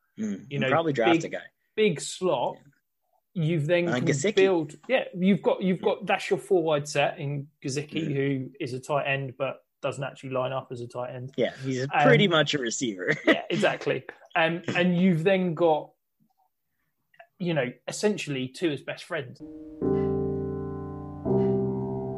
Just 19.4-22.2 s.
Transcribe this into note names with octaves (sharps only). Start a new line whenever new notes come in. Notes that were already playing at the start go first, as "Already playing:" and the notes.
Already playing: D#3 D4
F2 D3 G3
C2 B2 G3